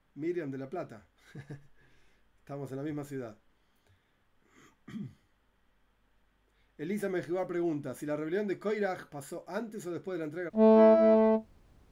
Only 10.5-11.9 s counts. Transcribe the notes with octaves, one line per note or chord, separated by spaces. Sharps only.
A3
E4
A3